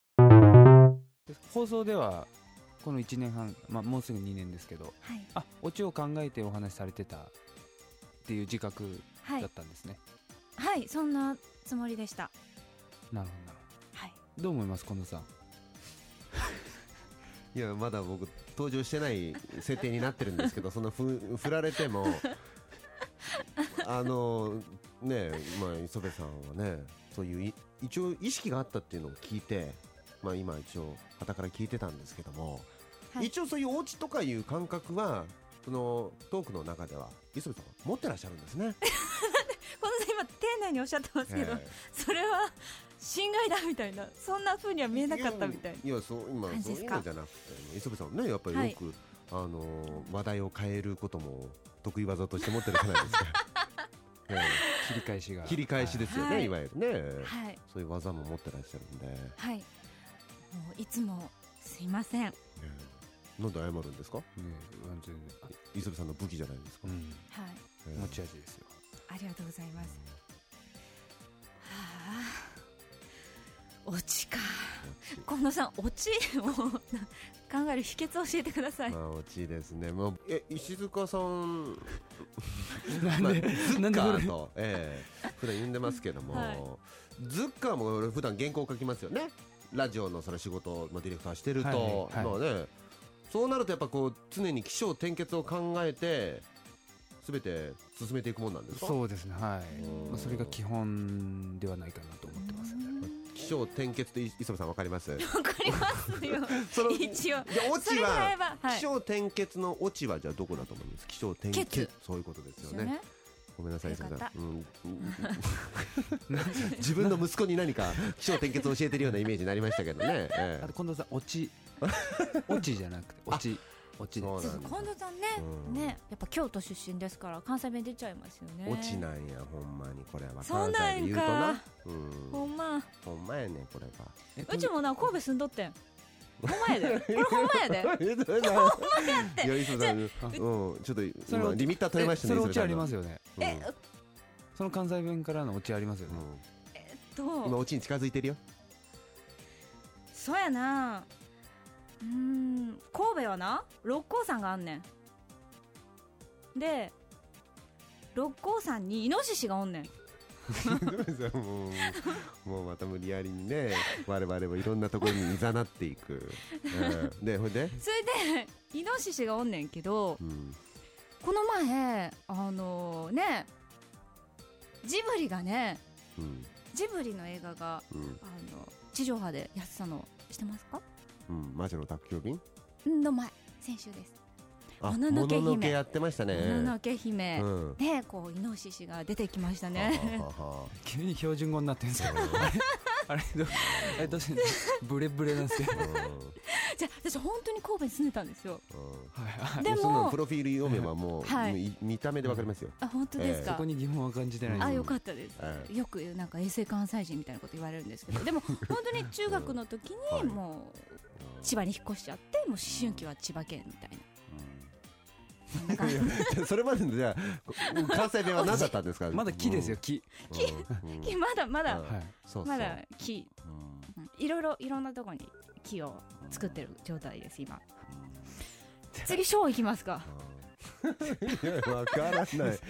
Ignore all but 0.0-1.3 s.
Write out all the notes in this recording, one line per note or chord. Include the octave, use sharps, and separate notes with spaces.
B2
A2
G#2
B2
C3